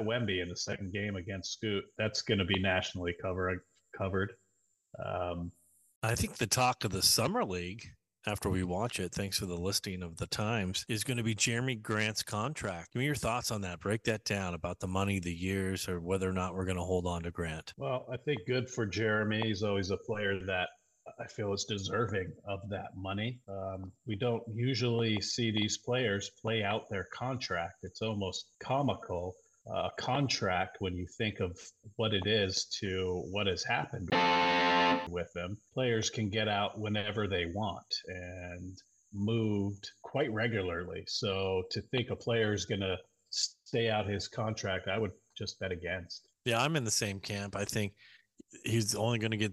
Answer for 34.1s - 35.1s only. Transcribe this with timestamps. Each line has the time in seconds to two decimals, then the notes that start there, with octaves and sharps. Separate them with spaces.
34.13 C4 A4